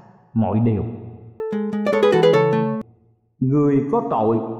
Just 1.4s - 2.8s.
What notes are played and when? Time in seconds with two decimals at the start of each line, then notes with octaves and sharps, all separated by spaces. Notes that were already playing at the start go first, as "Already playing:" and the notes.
Already playing: A4
1.52 G#3
1.73 G#3
1.86 D5
1.92 G#3 A4 C#5
2.03 G#4 B4
2.12 E3 F#4 A4
2.23 G#4 B4
2.33 C#3 A4 C#5
2.53 A3